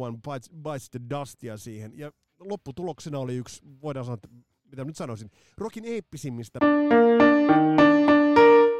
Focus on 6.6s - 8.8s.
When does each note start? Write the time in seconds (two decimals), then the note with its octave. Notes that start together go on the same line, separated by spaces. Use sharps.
6.61 D4
6.91 A#3
7.20 D4
7.49 D#3
7.78 D4
8.08 D4
8.36 A#4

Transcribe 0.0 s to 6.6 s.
One Bites, bites the Dustia siihen. Ja lopputuloksena oli yksi, voidaan sanoa, mitä nyt sanoisin, rockin eeppisimmistä